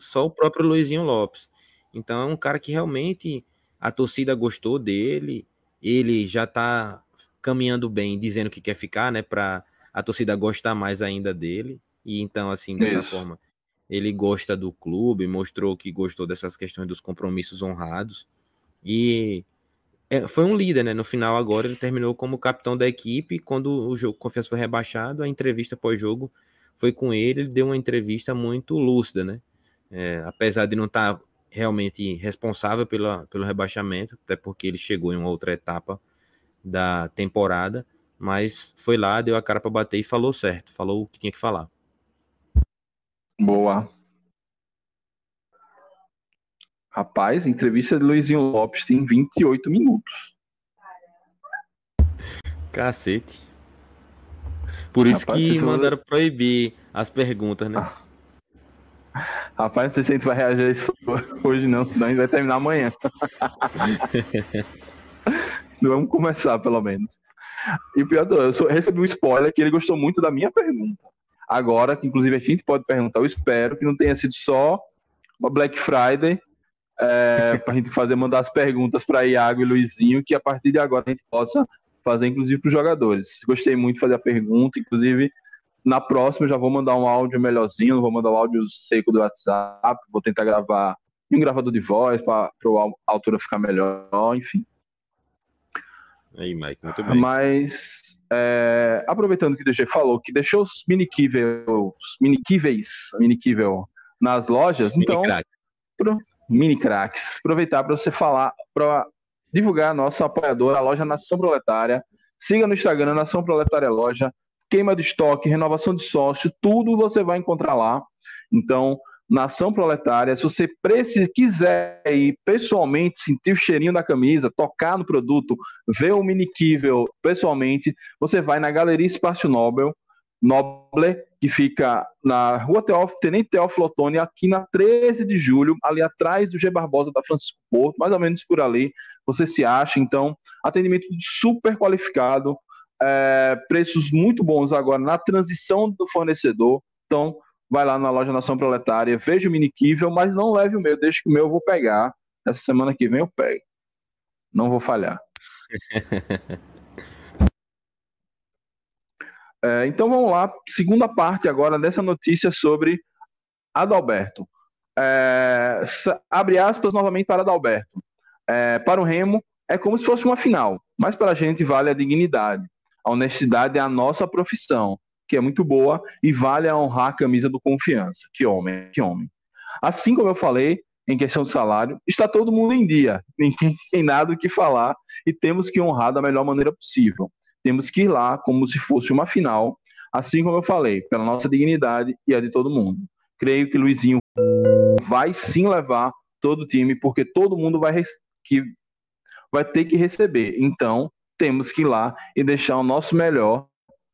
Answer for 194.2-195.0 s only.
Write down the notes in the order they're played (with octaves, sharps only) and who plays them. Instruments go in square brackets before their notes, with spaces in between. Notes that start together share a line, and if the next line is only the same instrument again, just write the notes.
[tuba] A2 [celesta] B4
[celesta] C5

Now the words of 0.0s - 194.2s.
só o próprio Luizinho Lopes. Então é um cara que realmente a torcida gostou dele, ele já tá caminhando bem, dizendo que quer ficar, né, para a torcida gostar mais ainda dele. E então assim, dessa Isso. forma, ele gosta do clube, mostrou que gostou dessas questões dos compromissos honrados. E é, foi um líder, né? No final, agora, ele terminou como capitão da equipe. Quando o jogo Confiança foi rebaixado, a entrevista pós-jogo foi com ele. Ele deu uma entrevista muito lúcida, né? É, apesar de não estar tá realmente responsável pela, pelo rebaixamento, até porque ele chegou em uma outra etapa da temporada, mas foi lá, deu a cara para bater e falou certo, falou o que tinha que falar. Boa. Rapaz, entrevista de Luizinho Lopes tem 28 minutos. Cacete. Por isso Rapaz, que mandaram vai... proibir as perguntas, né? Ah. Rapaz, não sei se a gente vai reagir a isso hoje não, senão a gente vai terminar amanhã. Vamos começar, pelo menos. E o pior, eu recebi um spoiler que ele gostou muito da minha pergunta. Agora, que inclusive a gente pode perguntar, eu espero que não tenha sido só uma Black Friday é, para a gente fazer, mandar as perguntas para Iago e Luizinho, que a partir de agora a gente possa fazer, inclusive, para os jogadores. Gostei muito de fazer a pergunta, inclusive, na próxima já vou mandar um áudio melhorzinho, não vou mandar o um áudio seco do WhatsApp, vou tentar gravar um gravador de voz para a altura ficar melhor, enfim. Aí, Mike, muito bem. Mas, é, aproveitando que o DG falou que deixou os mini mini mini nas lojas, mini então, crack. pro, mini cracks, aproveitar para você falar, para divulgar a nossa apoiadora, a loja Nação Proletária. Siga no Instagram, Nação Proletária Loja, queima de estoque, renovação de sócio, tudo você vai encontrar lá. Então, Nação Proletária, se você quiser ir pessoalmente, sentir o cheirinho da camisa, tocar no produto, ver o mini Kivel pessoalmente, você vai na Galeria Espaço Nobel, Noble, que fica na Rua Teófilo, Tenente Teófilo Otoni, aqui na 13 de julho, ali atrás do G Barbosa da Francisco Porto, mais ou menos por ali, você se acha, então, atendimento super qualificado, é, preços muito bons agora na transição do fornecedor, então, vai lá na loja Nação Proletária, veja o mini Kivel, mas não leve o meu, deixa que o meu eu vou pegar. Essa semana que vem eu pego. Não vou falhar. é, então vamos lá, segunda parte agora dessa notícia sobre Adalberto. É, abre aspas novamente para Adalberto. É, para o Remo é como se fosse uma final, mas para a gente vale a dignidade. A honestidade é a nossa profissão que é muito boa e vale a honrar a camisa do confiança. Que homem, que homem. Assim como eu falei, em questão de salário, está todo mundo em dia, ninguém tem nada o que falar e temos que honrar da melhor maneira possível. Temos que ir lá como se fosse uma final, assim como eu falei, pela nossa dignidade e a de todo mundo. Creio que Luizinho